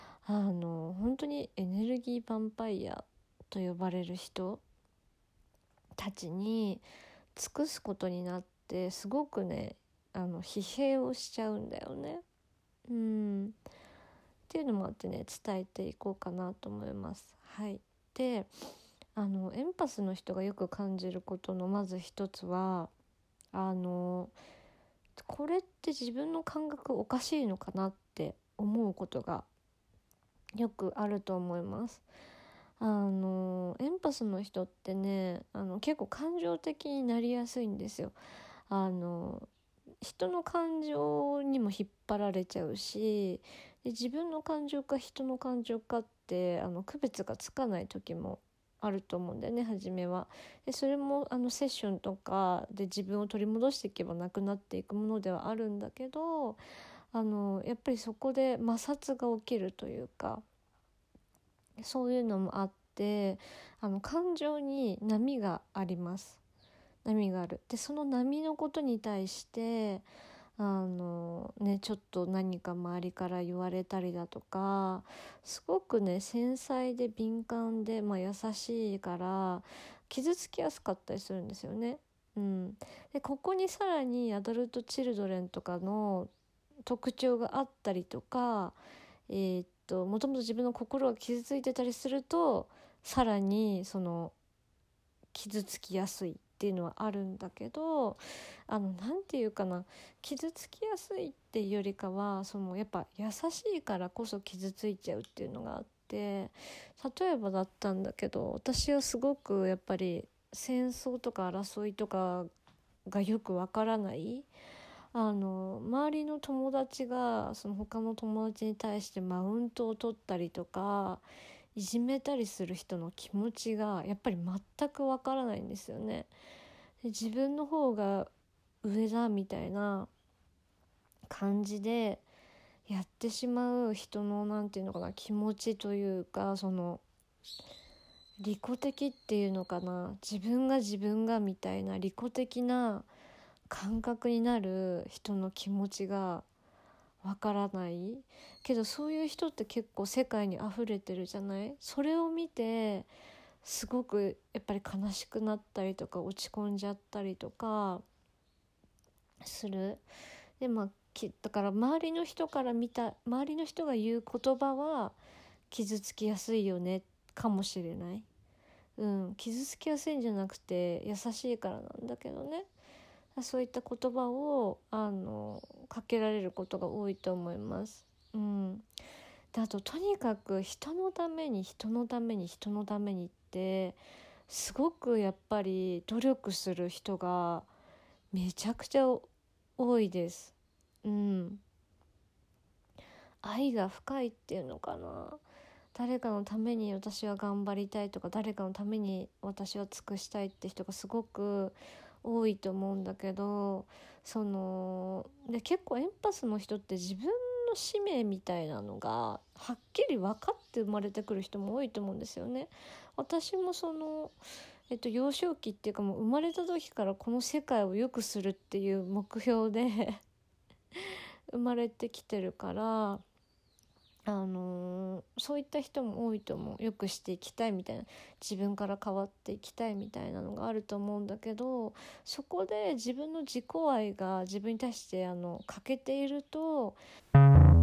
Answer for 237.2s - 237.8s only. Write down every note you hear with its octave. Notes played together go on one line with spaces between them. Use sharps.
C#3
E2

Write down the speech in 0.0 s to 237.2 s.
あの本当にエネルギーヴァンパイアと呼ばれる人たちに尽くすことになってすごくねあの疲弊をしちゃうんだよね。うんっていうのもあってね伝えていこうかなと思います。はい、であのエンパスの人がよく感じることのまず一つはあのこれって自分の感覚おかしいのかなって思うことがよくあると思います。あのエンパスの人ってねあの結構感情的になりやすいんですよ。あの人の感情にも引っ張られちゃうしで自分の感情か人の感情かってあの区別がつかない時もあると思うんだよね初めは。でそれもあのセッションとかで自分を取り戻していけばなくなっていくものではあるんだけどあのやっぱりそこで摩擦が起きるというかそういうのもあってあの感情に波があります。波がある。でその波のことに対してあのねちょっと何か周りから言われたりだとかすごくね繊細で敏感で、まあ、優しいから傷つきやすかったりするんですよね。うん、でここにさらにアダルト・チルドレンとかの特徴があったりとか、えー、っともともと自分の心が傷ついてたりするとさらにその傷つきやすいっていうのはあるんだけどあの何て言うかな傷つきやすいっていうよりかはそのやっぱ優しいからこそ傷ついちゃうっていうのがあって例えばだったんだけど私はすごくやっぱり戦争とか争いとかがよくわからないあの周りの友達がその他の友達に対してマウントを取ったりとかいじめたりする人の気持ちがやっぱり全くわからないんですよね。で自分の方が上だみたいな感じでやってしまう人の何て言うのかな気持ちというかその利己的っていうのかな自分が自分がみたいな利己的な感覚になる人の気持ちがわからないけどそういう人って結構世界に溢れてるじゃない？それを見てすごくやっぱり悲しくなったりとか落ち込んじゃったりとかする。でまあだから周りの人から見た周りの人が言う言葉は傷つきやすいよねかもしれない。うん、傷つきやすいんじゃなくて優しいからなんだけどねそういった言葉をあのかけられることが多いと思います。うん、であととにかく人のために人のために人のためにってすごくやっぱり努力する人がめちゃくちゃ多いです。うん。愛が深いっていうのかな。誰かのために私は頑張りたいとか誰かのために私は尽くしたいって人がすごく多いと思うんだけどそので結構エンパスの人って自分の使命みたいなのがはっきり分かって生まれてくる人も多いと思うんですよね。私もそのえっと、幼少期っていうかもう生まれた時からこの世界を良くするっていう目標で生まれてきてるからあのー、そういった人も多いと思う。よくしていきたいみたいな。自分から変わっていきたいみたいなのがあると思うんだけどそこで自分の自己愛が自分に対してあの欠けていると